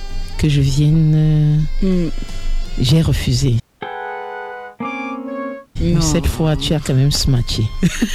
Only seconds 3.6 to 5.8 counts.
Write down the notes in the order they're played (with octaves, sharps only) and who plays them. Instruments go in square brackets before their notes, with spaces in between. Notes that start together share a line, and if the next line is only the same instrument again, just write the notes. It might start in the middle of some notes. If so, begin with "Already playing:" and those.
[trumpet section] G#3 B4 F#5 [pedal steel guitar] G#4 A4 G5
[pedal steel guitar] A#3 C4 C#4 [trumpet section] G#5 D6
[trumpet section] C#5